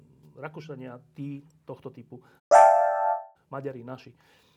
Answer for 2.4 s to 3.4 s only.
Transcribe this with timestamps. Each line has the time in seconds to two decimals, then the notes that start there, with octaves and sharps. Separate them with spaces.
2.51 D5 E5 F5 G5 A5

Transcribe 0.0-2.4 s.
Rakúšania, tí tohto typu,